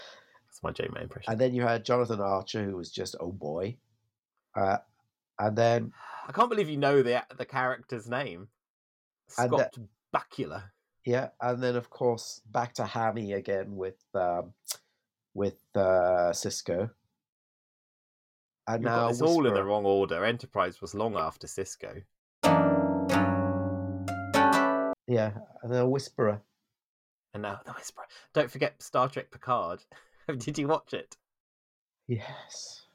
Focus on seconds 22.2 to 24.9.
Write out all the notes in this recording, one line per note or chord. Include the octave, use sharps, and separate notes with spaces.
F#2 E3 A#3 D4 D#4 A#4
G2 F#3 C#4
F5
G3 C#4 F#4 A4 F#5 G5
G4 A4 B4 D5 E5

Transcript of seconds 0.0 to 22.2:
That's my Janeway impression. And then you had Jonathan Archer, who was just oh boy. Uh, And then I can't believe you know the the character's name, Scott Bakula. yeah, and then of course back to Hammy again with um, with uh, Sisko. And You've now it's all in the wrong order. Enterprise was long after Sisko,